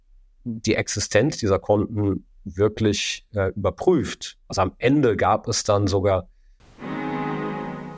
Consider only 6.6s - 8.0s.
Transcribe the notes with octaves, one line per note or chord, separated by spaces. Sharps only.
D#3 F#3 G#3 B3 C4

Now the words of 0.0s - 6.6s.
die Existenz dieser Konten wirklich äh, überprüft. Also am Ende gab es dann sogar,